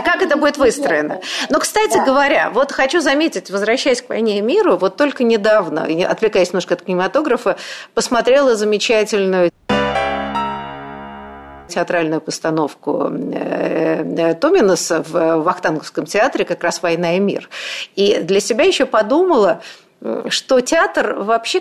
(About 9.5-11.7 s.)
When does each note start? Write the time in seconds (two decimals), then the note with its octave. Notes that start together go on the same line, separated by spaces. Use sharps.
9.69 C#2 B4 D5 F7
9.95 C#5 E5 G5
10.35 A#5 E6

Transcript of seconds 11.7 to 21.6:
театральную постановку э, э, Томинаса в Вахтанговском театре, как раз «Война и мир». И для себя еще подумала, что театр вообще